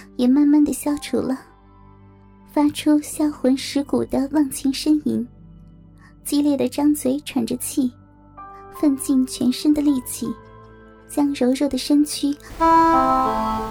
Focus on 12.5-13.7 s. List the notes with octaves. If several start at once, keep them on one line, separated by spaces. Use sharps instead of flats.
E4
C4
A3